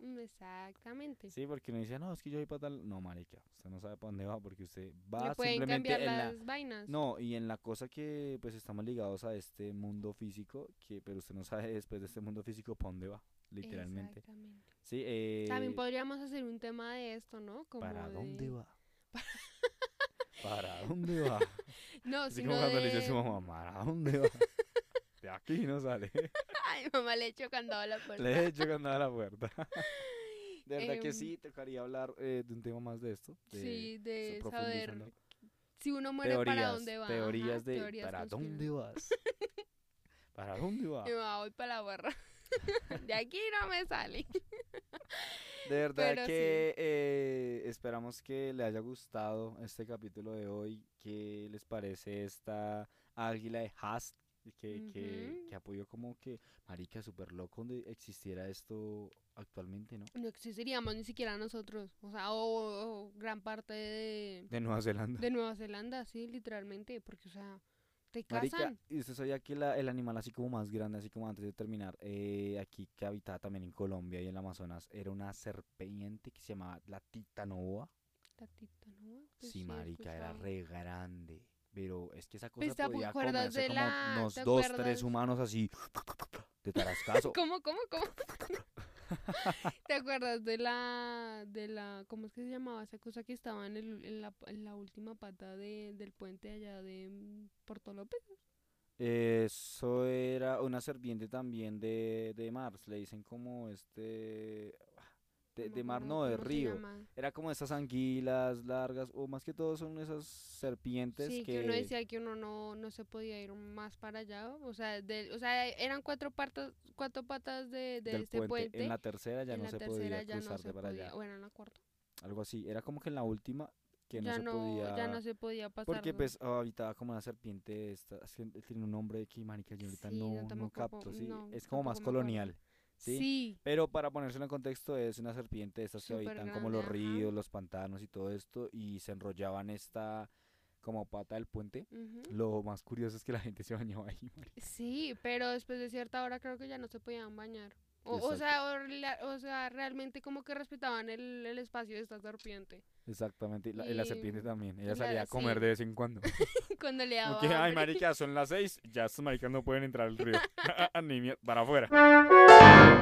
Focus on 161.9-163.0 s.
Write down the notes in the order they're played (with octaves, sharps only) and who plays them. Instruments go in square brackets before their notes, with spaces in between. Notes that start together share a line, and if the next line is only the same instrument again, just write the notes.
[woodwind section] D4
F#4 B4 C#5
[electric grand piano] A4 F5 A5
[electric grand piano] G1 G#2 [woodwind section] A5
[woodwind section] D#2 A#2 F4